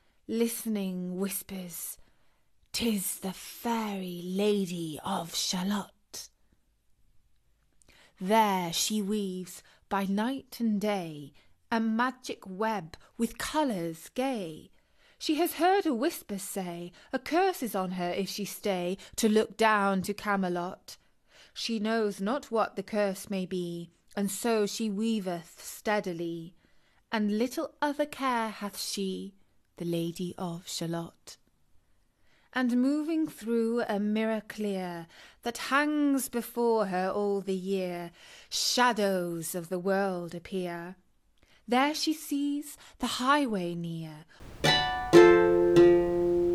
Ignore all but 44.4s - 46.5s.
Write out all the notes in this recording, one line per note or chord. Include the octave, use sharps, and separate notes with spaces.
D5 F#5 A5 B5
F3 A4 C5
F3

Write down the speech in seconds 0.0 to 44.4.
listening whispers, "'Tis the fairy lady of Shalott." There she weaves by night and day a magic web with colours gay she has heard a whisper say, A curse is on her if she stay To look down to Camelot. She knows not what the curse may be, And so she weaveth steadily, And little other care hath she, The Lady of Shalott. And moving through a mirror clear, That hangs before her all the year, Shadows of the world appear. There she sees the highway near,